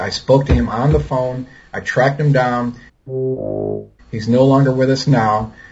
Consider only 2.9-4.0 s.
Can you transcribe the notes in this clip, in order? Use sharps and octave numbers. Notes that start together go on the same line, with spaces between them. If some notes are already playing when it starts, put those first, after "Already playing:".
C3
G#1